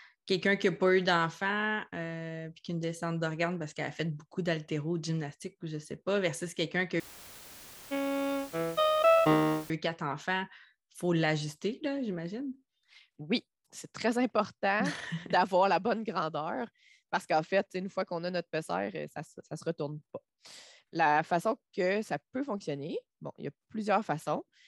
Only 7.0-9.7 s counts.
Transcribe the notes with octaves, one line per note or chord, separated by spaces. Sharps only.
C#4
E3
D#5
E5
D#3